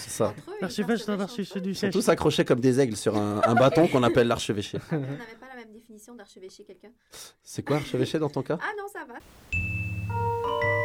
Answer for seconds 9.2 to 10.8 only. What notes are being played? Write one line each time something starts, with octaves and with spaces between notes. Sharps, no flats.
F2 G#2 E7
A#4
C#4 D5 B5 C6
G#2 B6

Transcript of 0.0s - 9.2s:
C'est ça. L'archevêche, c'est l'archevêché du Ils sont siège. tous accrochés comme des aigles sur un, un bâton qu'on appelle l'archevêché. On n'avait pas la même définition d'archevêcher quelqu'un. C'est quoi archevêché dans ton cas Ah non, ça va.